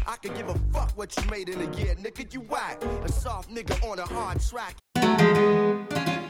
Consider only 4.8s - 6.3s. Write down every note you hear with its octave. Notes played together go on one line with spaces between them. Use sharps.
B3
F#3 A3
F3 G#3
G#3 B3
D4
C#4 F4
C#4 F4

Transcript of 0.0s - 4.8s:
I could give a fuck what you made in a year, nigga, you whack. A soft nigga on a hard track.